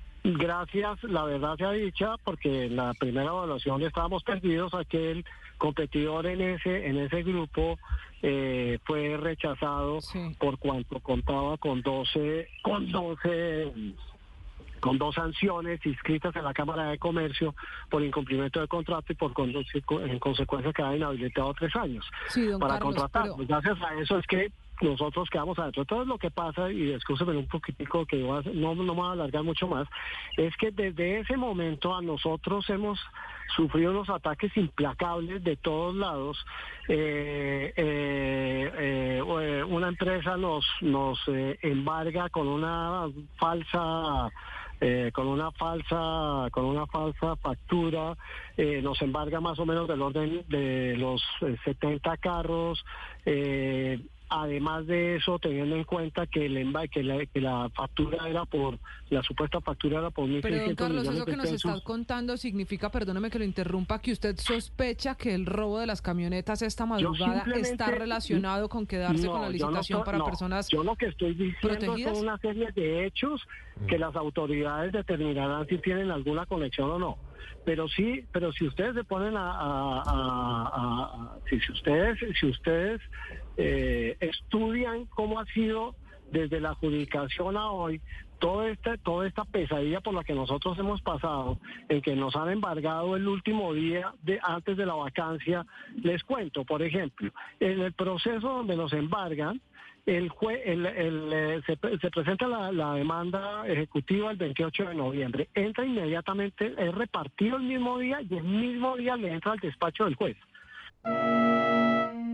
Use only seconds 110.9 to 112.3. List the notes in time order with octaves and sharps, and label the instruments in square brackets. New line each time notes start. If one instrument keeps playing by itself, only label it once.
[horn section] A#2 C#3 E5 [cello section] A#3